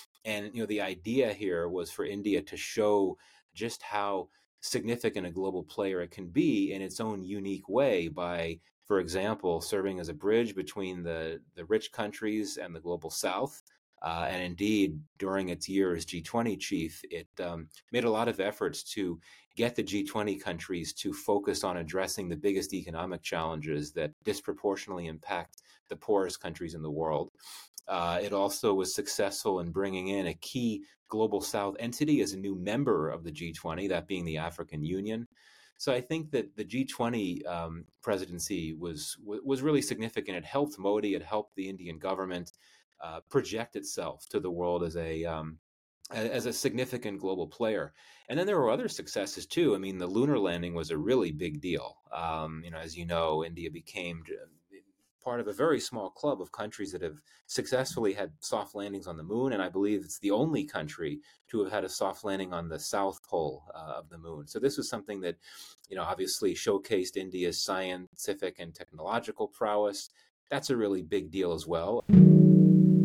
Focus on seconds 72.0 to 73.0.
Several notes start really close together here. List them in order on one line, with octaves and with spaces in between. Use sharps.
G#3 F#3 D#3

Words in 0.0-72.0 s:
And you know the idea here was for India to show just how significant a global player it can be in its own unique way by for example, serving as a bridge between the, the rich countries and the global south. Uh, and indeed, during its year as G20 chief, it um, made a lot of efforts to get the G20 countries to focus on addressing the biggest economic challenges that disproportionately impact the poorest countries in the world. Uh, it also was successful in bringing in a key global south entity as a new member of the G20, that being the African Union. So I think that the G20 um, presidency was was really significant. It helped Modi, it helped the Indian government uh, project itself to the world as a um, as a significant global player. And then there were other successes too. I mean, the lunar landing was a really big deal. Um, you know, as you know, India became part of a very small club of countries that have successfully had soft landings on the moon, and I believe it's the only country to have had a soft landing on the south pole uh, of the moon. So this was something that, you know, obviously showcased India's scientific and technological prowess. That's a really big deal as well.